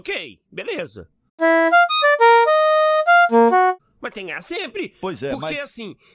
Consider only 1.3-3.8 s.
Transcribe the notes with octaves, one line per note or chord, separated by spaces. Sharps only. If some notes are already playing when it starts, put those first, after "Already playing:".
E4
F5
D#6
D5
A#4
D#5
F5
A#3
F#4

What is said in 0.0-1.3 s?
Ok, beleza.